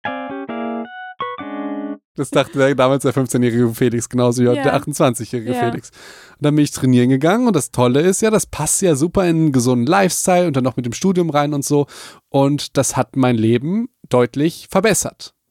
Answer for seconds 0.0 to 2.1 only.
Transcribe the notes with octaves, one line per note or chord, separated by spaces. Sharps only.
C4 D5 F5 G#5
C#4 G4
A#3 E4 G#4 D5 F5
F#5
B4 C#6
G#3 C#4 D4 F#5 D6